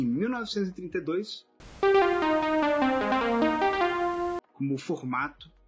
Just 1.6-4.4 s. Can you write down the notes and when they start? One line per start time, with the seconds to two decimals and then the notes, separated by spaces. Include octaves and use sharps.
1.83 G4
1.94 G4
2.02 F4
2.22 D#4
2.42 D#4
2.62 D4
2.82 C4
3.01 G#3
3.12 C4
3.21 A#3
3.42 D#4
3.62 G4
3.73 G4
3.81 F4